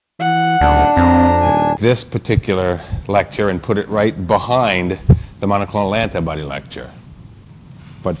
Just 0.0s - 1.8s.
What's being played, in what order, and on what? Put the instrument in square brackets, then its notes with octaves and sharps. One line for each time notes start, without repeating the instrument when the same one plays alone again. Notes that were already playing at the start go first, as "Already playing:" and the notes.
[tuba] E3 [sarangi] F#5
[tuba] D#1 [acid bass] D2 [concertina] D4
[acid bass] F2 [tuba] C4 [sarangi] A#5
[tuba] D#1 [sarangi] G#5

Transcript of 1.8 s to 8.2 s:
this particular lecture and put it right behind the monoclonal antibody lecture. But